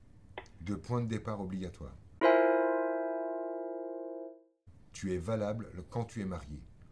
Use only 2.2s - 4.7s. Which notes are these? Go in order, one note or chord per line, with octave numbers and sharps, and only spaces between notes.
E4 F4 A#4 C5 E5 G#5